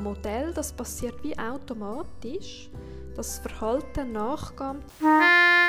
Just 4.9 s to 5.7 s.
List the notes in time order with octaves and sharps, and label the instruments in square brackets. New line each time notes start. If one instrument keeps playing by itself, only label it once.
[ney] D#4
[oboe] F4